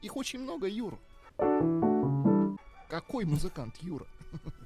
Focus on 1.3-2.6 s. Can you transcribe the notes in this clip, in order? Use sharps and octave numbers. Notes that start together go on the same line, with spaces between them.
D4 F#4 A4 D5
E3
A3 D4 F#4
C#3
E3 G3 D4 A4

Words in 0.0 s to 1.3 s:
Их очень много Юр.